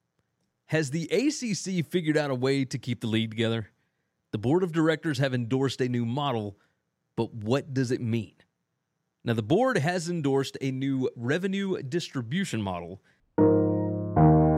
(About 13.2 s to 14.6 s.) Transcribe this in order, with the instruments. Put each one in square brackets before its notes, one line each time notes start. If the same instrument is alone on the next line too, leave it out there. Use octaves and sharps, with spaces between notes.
[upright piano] G#2 F3 A#4
D#2 D#3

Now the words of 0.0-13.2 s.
Has the ACC figured out a way to keep the league together? The board of directors have endorsed a new model, but what does it mean? Now, the board has endorsed a new revenue distribution model